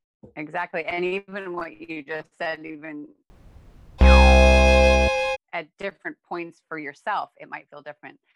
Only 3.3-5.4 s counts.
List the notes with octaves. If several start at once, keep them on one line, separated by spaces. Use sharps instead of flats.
C2 C5 G#5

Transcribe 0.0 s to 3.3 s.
Exactly. And even what you just said, even